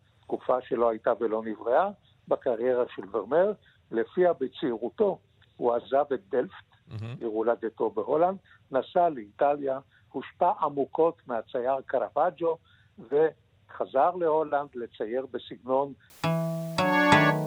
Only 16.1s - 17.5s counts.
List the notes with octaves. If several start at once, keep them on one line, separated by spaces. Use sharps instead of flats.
E3
F#3 D4 C#5
D#3 A3 B4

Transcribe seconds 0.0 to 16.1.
תקופה שלא הייתה ולא נבראה, בקריירה של ורמר, לפיה בצעירותו הוא עזב את דלפט. עיר הולדתו בהולנד, נסע לאיטליה, הושפע עמוקות מהצייר קרווג'ו, וחזר להולנד לצייר בסגנון